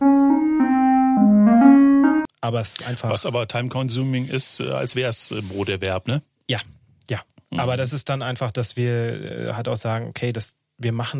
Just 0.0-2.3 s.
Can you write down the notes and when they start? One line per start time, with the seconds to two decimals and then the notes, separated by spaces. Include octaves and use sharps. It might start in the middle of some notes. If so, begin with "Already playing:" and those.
0.01 C#4
0.30 D#4
0.60 C4
1.17 G#3
1.47 A#3
1.61 C#4
2.04 D#4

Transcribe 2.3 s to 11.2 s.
Aber es ist einfach. Was aber time-consuming ist, äh, als wäre es äh, Broterwerb, ne? Ja, ja. Mhm. Aber das ist dann einfach, dass wir äh, halt auch sagen, okay, das, wir machen